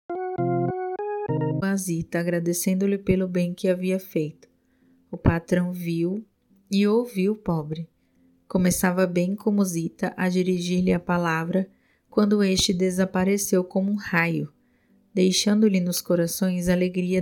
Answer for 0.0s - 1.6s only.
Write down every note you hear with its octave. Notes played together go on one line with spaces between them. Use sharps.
F4
F#4
C3 F3 F4
F#4
G#4
C3 D#3 A#4
A#4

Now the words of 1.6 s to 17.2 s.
a Zita, agradecendo-lhe pelo bem que havia feito. O patrão viu e ouviu o pobre. Começava bem como Zita a dirigir-lhe a palavra quando este desapareceu como um raio, deixando-lhe nos corações alegria